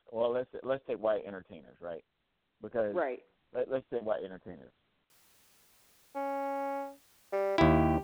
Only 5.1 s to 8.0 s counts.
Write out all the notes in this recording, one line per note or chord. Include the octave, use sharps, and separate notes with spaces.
C#4
G3
D#2 E4 G4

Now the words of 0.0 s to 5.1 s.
Well, let's let's take white entertainers, right? Because right. let, let's say white entertainers.